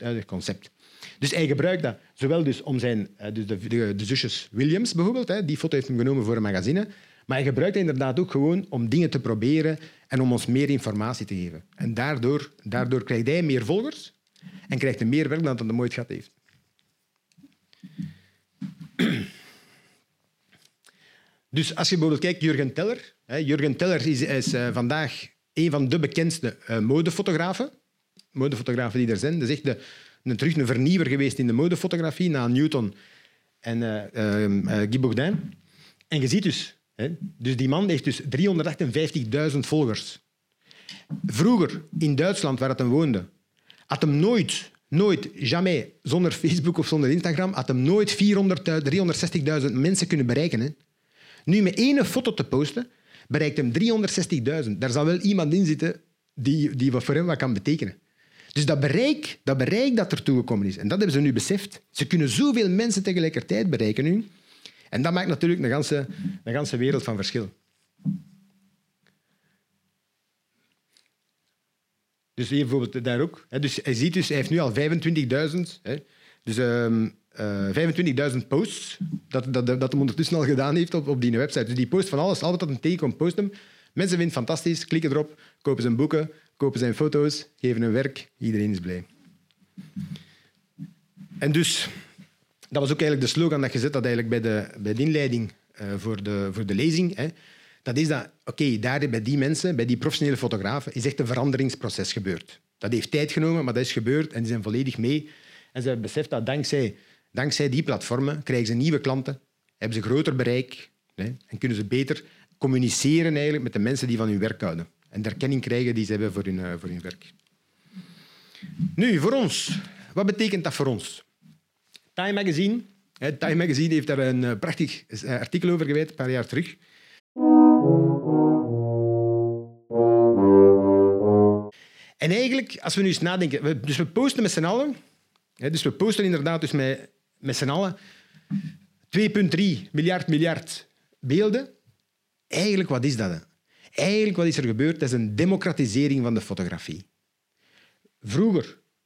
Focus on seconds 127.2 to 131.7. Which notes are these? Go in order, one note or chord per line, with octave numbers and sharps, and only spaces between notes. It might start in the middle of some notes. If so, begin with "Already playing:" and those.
B3 D#4
C#3 E3
B2 D#3
A#2
A#2
G2
G2
G#2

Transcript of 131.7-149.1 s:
En eigenlijk, als we nu eens nadenken... We, dus we posten met z'n allen. Dus we posten inderdaad dus met, met z'n allen 2,3 miljard miljard beelden. Eigenlijk, wat is dat? Eigenlijk, wat is er gebeurd? Dat is een democratisering van de fotografie. Vroeger